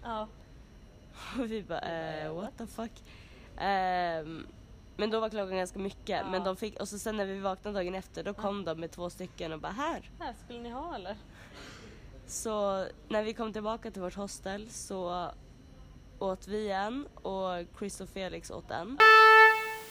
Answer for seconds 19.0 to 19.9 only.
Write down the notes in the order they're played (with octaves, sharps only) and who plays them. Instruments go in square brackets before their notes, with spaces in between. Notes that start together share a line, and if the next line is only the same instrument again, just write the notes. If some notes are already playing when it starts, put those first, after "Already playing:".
Already playing: [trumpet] A4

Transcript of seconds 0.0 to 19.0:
Ja, Och vi bara, eh, what the fuck. Ehm, men då var klockan ganska mycket. Ja. Men de fick, och så sen när vi vaknade dagen efter då kom de med två stycken och bara här. här skulle ni ha eller? Så när vi kom tillbaka till vårt hostel så åt vi en och Chris och Felix åt en.